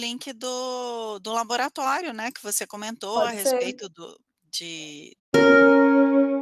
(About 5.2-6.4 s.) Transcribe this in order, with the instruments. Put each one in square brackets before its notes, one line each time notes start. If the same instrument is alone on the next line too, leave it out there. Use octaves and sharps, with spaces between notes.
[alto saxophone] C#4 [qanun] A#4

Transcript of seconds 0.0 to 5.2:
link do, do laboratório, né, que você comentou pode a ser. respeito do, de,